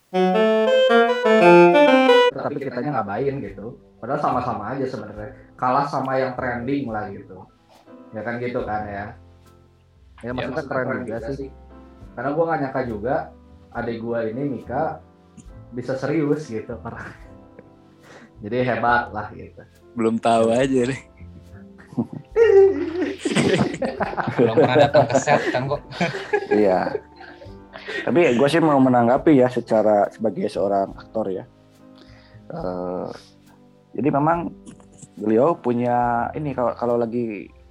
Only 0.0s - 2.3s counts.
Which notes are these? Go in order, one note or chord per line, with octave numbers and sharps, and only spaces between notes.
F#3
A3
C5
A#3
B4
A3
F3
D4
C4
B4